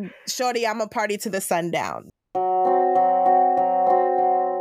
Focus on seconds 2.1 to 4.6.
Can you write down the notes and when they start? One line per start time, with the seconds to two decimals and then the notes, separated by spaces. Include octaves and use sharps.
2.35 F#3
2.65 C4 F#4
2.95 F#3
3.26 C4 F#4
3.57 F#3
3.87 C4 F#4
4.18 F#3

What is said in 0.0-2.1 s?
Shorty, I'm a party to the sundown.